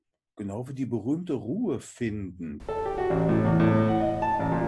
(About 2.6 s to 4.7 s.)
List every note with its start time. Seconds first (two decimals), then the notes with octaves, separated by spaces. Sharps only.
2.69 A4
2.85 G4
2.98 F#4
3.10 A1
3.29 A2
3.45 E2
3.60 A2
3.88 F#5
4.00 D#5
4.22 A5
4.39 A1
4.52 A#2